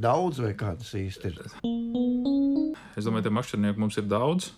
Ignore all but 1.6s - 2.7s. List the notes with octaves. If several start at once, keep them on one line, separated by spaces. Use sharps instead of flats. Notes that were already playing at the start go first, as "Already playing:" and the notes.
A#3
B3
C#4
D#4